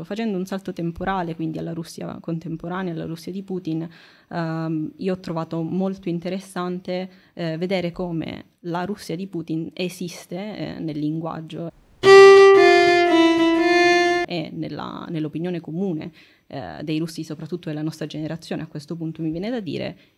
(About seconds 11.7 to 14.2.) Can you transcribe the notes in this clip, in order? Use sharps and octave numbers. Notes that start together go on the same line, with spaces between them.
G4
F4
E4
F4